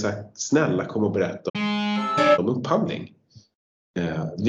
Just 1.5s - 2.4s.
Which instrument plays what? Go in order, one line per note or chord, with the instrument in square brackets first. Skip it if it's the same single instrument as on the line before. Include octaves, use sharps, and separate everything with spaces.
[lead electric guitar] G#3
[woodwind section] C3 A5 E6
[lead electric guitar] F3 G#4 [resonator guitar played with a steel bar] D4 C#5 D5